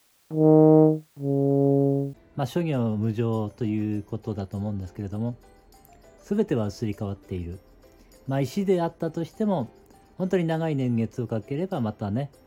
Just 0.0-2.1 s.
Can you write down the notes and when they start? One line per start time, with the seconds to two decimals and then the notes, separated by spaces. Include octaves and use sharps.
0.34 D#3
1.19 C#3